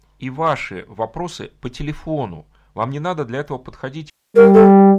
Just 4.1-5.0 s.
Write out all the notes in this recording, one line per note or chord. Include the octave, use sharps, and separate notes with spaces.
G3 A#4
A4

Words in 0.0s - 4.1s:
и ваши вопросы по телефону. Вам не надо для этого подходить